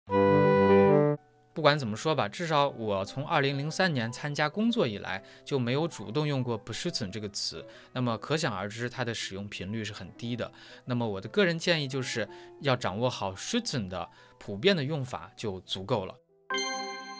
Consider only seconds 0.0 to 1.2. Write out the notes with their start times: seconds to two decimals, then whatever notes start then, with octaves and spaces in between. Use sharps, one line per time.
0.10 G2 B4
0.25 D3
0.39 G3
0.54 G2
0.68 G3
0.83 D3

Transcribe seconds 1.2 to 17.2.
不管怎么说吧，至少我从二零零三年参加工作以来就没有主动用过 beschützen 这个词，那么可想而知它的使用频率是很低的。那么我的个人建议就是 要掌握好 schützen 的 普遍的用法就足够了。